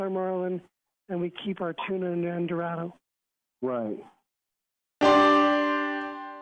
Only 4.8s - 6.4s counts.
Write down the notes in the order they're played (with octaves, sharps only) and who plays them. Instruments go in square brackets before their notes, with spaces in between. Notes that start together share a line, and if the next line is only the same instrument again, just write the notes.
[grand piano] D4 G4 D5 C6